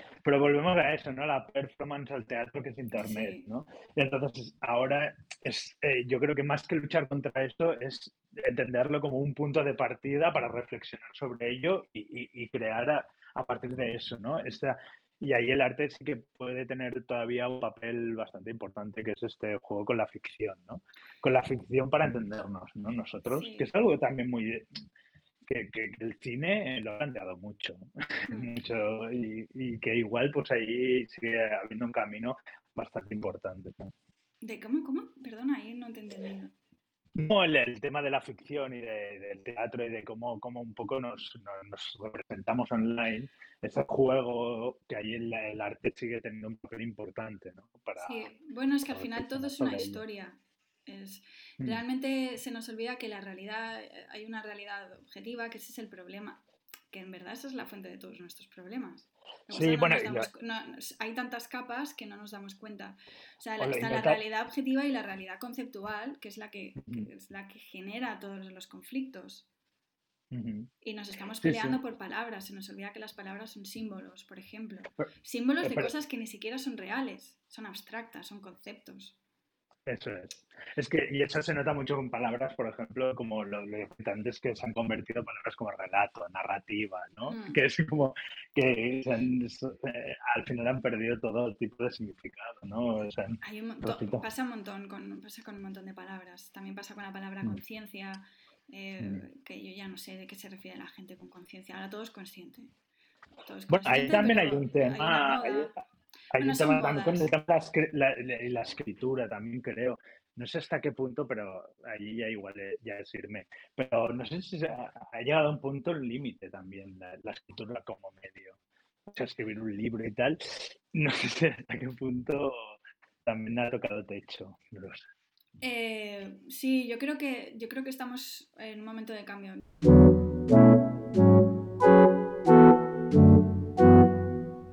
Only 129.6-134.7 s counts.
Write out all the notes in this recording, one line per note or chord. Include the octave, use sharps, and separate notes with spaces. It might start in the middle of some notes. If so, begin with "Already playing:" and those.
E2 D3 F#3 B3
B2 A3 C#4 E4
G#2 F#3 C#4
F#3 C#4 G#4 B4
E3 B3 F#4 A4
F#2 D3 A3
F#2 E3 B3 F#4